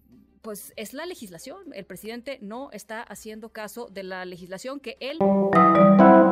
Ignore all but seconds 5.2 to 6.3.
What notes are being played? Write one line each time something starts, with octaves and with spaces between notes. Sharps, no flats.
G3
E3 F#3 E5 D#6
G3 D5
C4 E4 F#5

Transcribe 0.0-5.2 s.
pues es la legislación. El presidente no está haciendo caso de la legislación que él